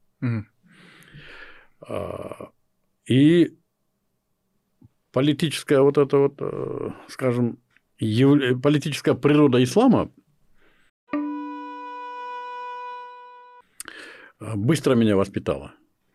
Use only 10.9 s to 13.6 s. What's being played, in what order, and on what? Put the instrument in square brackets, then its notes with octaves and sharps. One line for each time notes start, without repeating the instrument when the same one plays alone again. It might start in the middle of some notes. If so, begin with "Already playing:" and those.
[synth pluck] D4 [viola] B4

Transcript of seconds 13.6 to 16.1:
э, быстро меня воспитала.